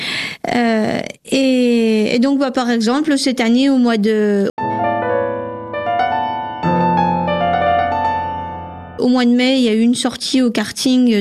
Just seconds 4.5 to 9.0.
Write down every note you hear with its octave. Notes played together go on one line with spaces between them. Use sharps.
A2 G#3 B3 A5
F5
D5
B4
C#5
D5
F5
F#5
A5
F1 F2 F3 B3 A5
A5
G#5
D5
F5
F#5
D5
F5
F#5
A5
A5